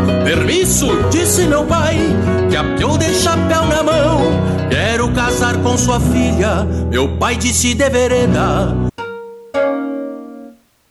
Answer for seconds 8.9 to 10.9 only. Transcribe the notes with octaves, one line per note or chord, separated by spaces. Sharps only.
A#4
A#3 C#4 D#4